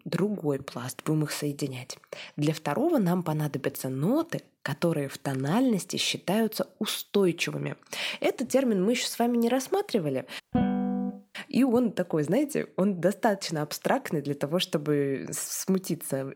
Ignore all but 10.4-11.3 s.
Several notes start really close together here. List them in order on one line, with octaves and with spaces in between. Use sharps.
B3 G#3 G3